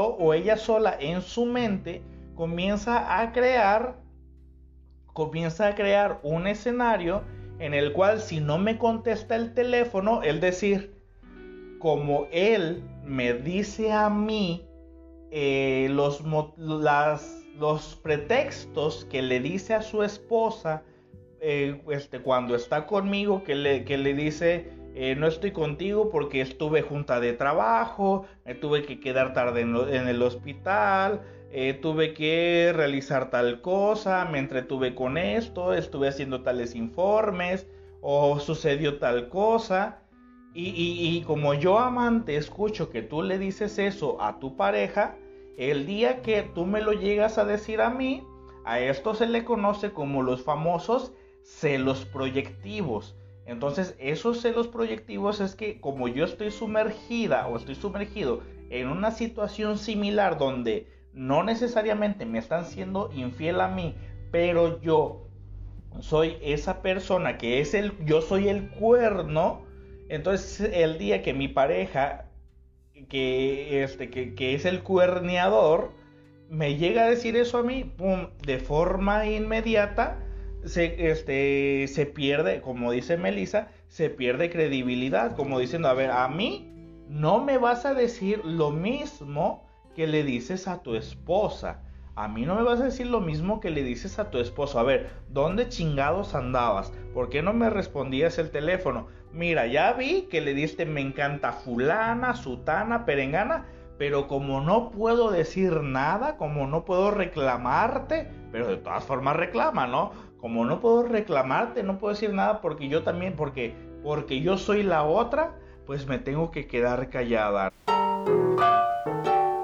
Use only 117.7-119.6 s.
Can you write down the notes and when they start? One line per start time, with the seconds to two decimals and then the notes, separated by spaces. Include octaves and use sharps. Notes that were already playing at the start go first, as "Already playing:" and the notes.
117.87 G3 A4 A#5
118.26 B2 E3 F#3 G#4
118.58 D5 F5 D6 D#6 F#6
119.06 D#3 A4
119.24 F#4 A4 D5 G5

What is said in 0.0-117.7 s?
o ella sola en su mente comienza a crear comienza a crear un escenario en el cual si no me contesta el teléfono, es decir, como él me dice a mí eh, los, los pretextos que le dice a su esposa eh, este, cuando está conmigo, que le, que le dice, eh, no estoy contigo porque estuve junta de trabajo, me tuve que quedar tarde en, el hospital, eh, tuve que realizar tal cosa, me entretuve con esto, estuve haciendo tales informes o sucedió tal cosa. Y, y, como yo amante escucho que tú le dices eso a tu pareja, el día que tú me lo llegas a decir a mí, a esto se le conoce como los famosos celos proyectivos. Entonces, esos celos proyectivos es que como yo estoy sumergida o estoy sumergido en una situación similar donde no necesariamente me están siendo infiel a mí, pero yo soy esa persona que es el, yo soy el cuerno, entonces el día que mi pareja, que, este, que, que es el cuerneador, me llega a decir eso a mí, de forma inmediata, se, este, se pierde, como dice Melissa, se pierde credibilidad, como diciendo, a ver, a mí no me vas a decir lo mismo que le dices a tu esposa. A mí no me vas a decir lo mismo que le dices a tu esposo. A ver, ¿dónde chingados andabas? ¿Por qué no me respondías el teléfono? Mira, ya vi que le diste me encanta fulana, sutana, perengana, pero como no puedo decir nada, como no puedo reclamarte, pero de todas formas reclama, ¿no? como no puedo reclamarte, no puedo decir nada porque yo también, porque, porque yo soy la otra, pues me tengo que quedar callada,